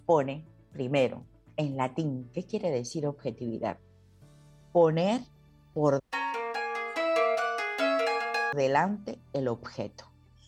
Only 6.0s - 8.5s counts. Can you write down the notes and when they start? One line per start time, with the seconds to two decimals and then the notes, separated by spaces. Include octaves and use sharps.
6.13 C#4 A#5
6.34 A#3
6.54 A#3 G#5
6.75 G#4
6.96 E4 E5
7.16 A#3
7.37 A#3 F#5
7.58 G#4
7.78 C#4 E5
7.99 A#3
8.07 G#5
8.20 A#3
8.34 G#5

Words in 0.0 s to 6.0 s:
pone primero en latín. ¿Qué quiere decir objetividad? Poner por